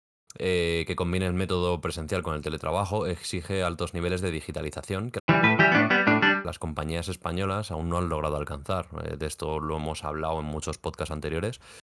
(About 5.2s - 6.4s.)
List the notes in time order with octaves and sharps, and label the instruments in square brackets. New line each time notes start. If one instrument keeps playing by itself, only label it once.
[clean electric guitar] E3 G3
A2 B4
E3 G3 G4
B3
A2 D4
G3 B3
A2 D4
G3 D4